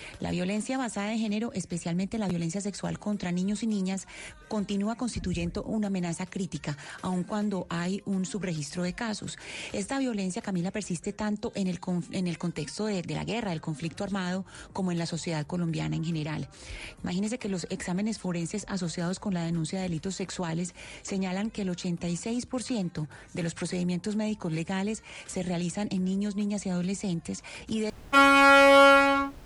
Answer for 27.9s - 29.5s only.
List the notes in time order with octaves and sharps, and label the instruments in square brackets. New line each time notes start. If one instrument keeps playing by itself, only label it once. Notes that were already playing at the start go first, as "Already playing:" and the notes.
[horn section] C#4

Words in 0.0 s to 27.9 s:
La violencia basada en género, especialmente la violencia sexual contra niños y niñas, continúa constituyendo una amenaza crítica, aun cuando hay un subregistro de casos. Esta violencia, Camila, persiste tanto en el, en el contexto de, de la guerra, del conflicto armado, como en la sociedad colombiana en general. Imagínense que los exámenes forenses asociados con la denuncia de delitos sexuales señalan que el 86% de los procedimientos médicos legales se realizan en niños, niñas y adolescentes y de